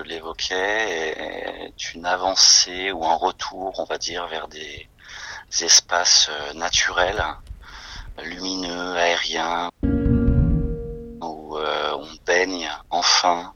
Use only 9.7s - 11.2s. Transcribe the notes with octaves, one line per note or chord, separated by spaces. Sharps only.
A#2 A#3 C#4
A#3
B2
A#3
C#3
D#3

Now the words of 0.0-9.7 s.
l'évoquais, est une avancée ou un retour, on va dire, vers des espaces euh, naturels, lumineux, aériens,